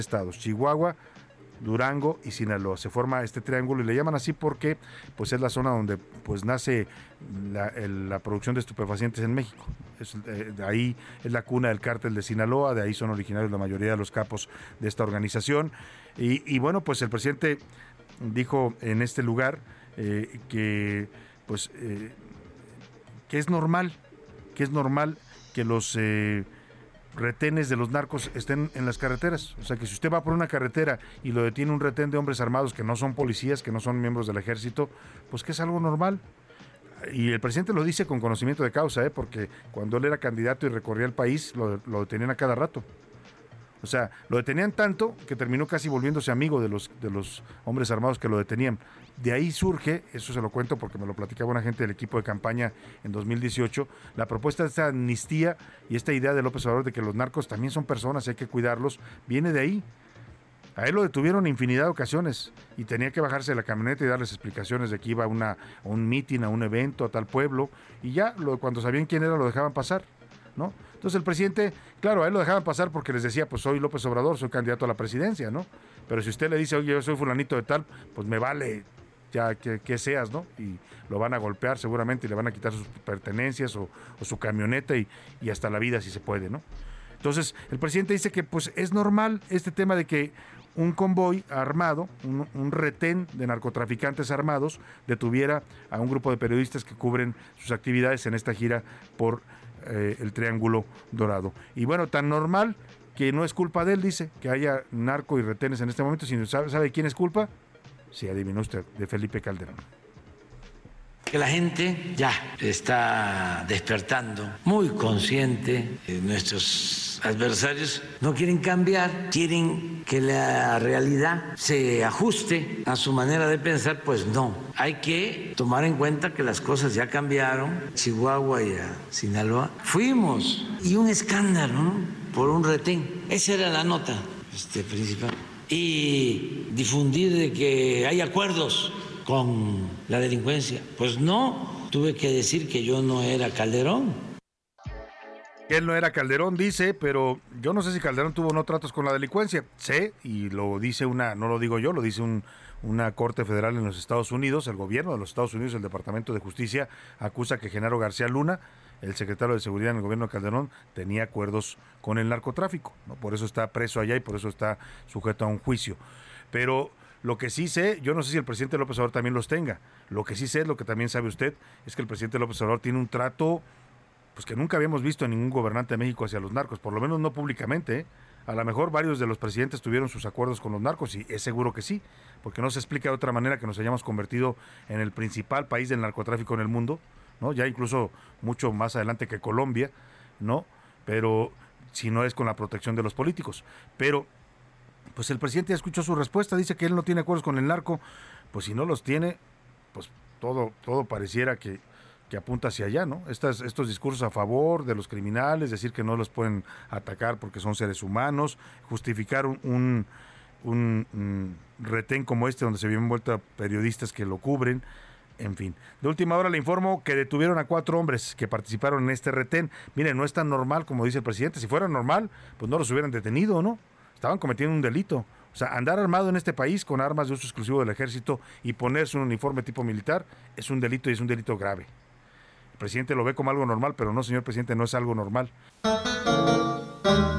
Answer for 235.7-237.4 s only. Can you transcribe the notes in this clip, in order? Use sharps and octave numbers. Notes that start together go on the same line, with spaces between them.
A3
B3
C#3 E3 A3 A#3 C#4
A#3
G3
D#2 G#3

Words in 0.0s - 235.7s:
estados, Chihuahua, Durango y Sinaloa. Se forma este triángulo y le llaman así porque pues es la zona donde pues nace la, producción de estupefacientes en México. Es, eh, de ahí es la cuna del cártel de Sinaloa, de ahí son originarios la mayoría de los capos de esta organización. Y, bueno, pues el presidente dijo en este lugar eh, que pues eh, que es normal, que es normal que los retenes de los narcos estén en las carreteras. O sea que si usted va por una carretera y lo detiene un retén de hombres armados que no son policías, que no son miembros del ejército, pues que es algo normal. Y el presidente lo dice con conocimiento de causa, ¿eh? porque cuando él era candidato y recorría el país, lo, lo detenían a cada rato. O sea, lo detenían tanto que terminó casi volviéndose amigo de los, de los hombres armados que lo detenían. De ahí surge, eso se lo cuento porque me lo platicaba una gente del equipo de campaña en 2018, la propuesta de esta amnistía y esta idea de López Obrador de que los narcos también son personas, hay que cuidarlos, viene de ahí. A él lo detuvieron infinidad de ocasiones y tenía que bajarse de la camioneta y darles explicaciones de que iba a, una, a un mitin, a un evento, a tal pueblo, y ya lo, cuando sabían quién era lo dejaban pasar. ¿no? Entonces el presidente, claro, a él lo dejaban pasar porque les decía, pues soy López Obrador, soy candidato a la presidencia, ¿no? Pero si usted le dice, oye, yo soy fulanito de tal, pues me vale ya que, seas, ¿no? Y lo van a golpear seguramente y le van a quitar sus pertenencias o, su camioneta y, hasta la vida si se puede, ¿no? Entonces, el presidente dice que pues es normal este tema de que un convoy armado, un, retén de narcotraficantes armados, detuviera a un grupo de periodistas que cubren sus actividades en esta gira por eh, el Triángulo Dorado. Y bueno, tan normal que no es culpa de él, dice, que haya narco y retenes en este momento, sino sabe, ¿sabe quién es culpa? Si adivinó usted, de Felipe Calderón que la gente ya está despertando, muy consciente. Eh, nuestros adversarios no quieren cambiar, quieren que la realidad se ajuste a su manera de pensar, pues no. Hay que tomar en cuenta que las cosas ya cambiaron. Chihuahua y Sinaloa fuimos y un escándalo ¿no? por un retén. Esa era la nota este, principal. Y difundir de que hay acuerdos con la delincuencia. Pues no, tuve que decir que yo no era Calderón. Él no era Calderón, dice, pero yo no sé si Calderón tuvo no tratos con la delincuencia. Sé, y lo dice una, no lo digo yo, lo dice un, una corte federal en los Estados Unidos, el gobierno de los Estados Unidos, el Departamento de Justicia, acusa que Genaro García Luna, el secretario de Seguridad en el gobierno de Calderón, tenía acuerdos con el narcotráfico. ¿no? Por eso está preso allá y por eso está sujeto a un juicio. Pero lo que sí sé, yo no sé si el presidente López Obrador también los tenga. Lo que sí sé, lo que también sabe usted, es que el presidente López Obrador tiene un trato pues que nunca habíamos visto en ningún gobernante de México hacia los narcos, por lo menos no públicamente. ¿eh? A lo mejor varios de los presidentes tuvieron sus acuerdos con los narcos y es seguro que sí, porque no se explica de otra manera que nos hayamos convertido en el principal país del narcotráfico en el mundo, ¿no? Ya incluso mucho más adelante que Colombia, ¿no? Pero si no es con la protección de los políticos. Pero pues el presidente ya escuchó su respuesta, dice que él no tiene acuerdos con el narco, pues si no los tiene, pues todo, todo pareciera que, que apunta hacia allá, ¿no? Estas, estos discursos a favor de los criminales, decir que no los pueden atacar porque son seres humanos, justificar un, un, un, mm, retén como este donde se vienen vuelta periodistas que lo cubren, en fin. De última hora le informo que detuvieron a cuatro hombres que participaron en este retén. Miren, no es tan normal como dice el presidente. Si fuera normal, pues no los hubieran detenido, ¿no? Estaban cometiendo un delito. O sea, andar armado en este país con armas de uso exclusivo del ejército y ponerse un uniforme tipo militar es un delito y es un delito grave. El presidente lo ve como algo normal, pero no, señor presidente, no es algo normal.